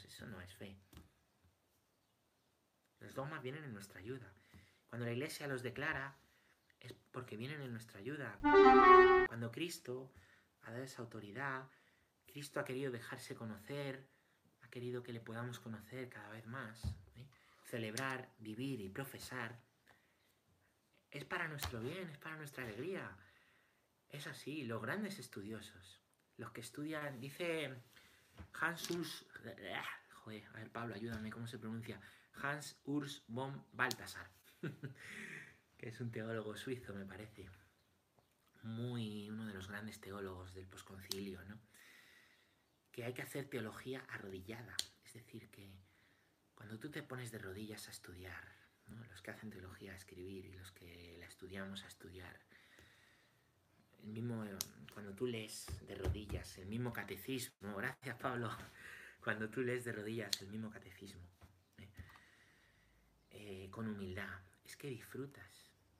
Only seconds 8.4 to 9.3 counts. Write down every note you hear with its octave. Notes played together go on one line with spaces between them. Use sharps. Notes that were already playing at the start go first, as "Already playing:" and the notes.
D4
G4
C4
G4
F#4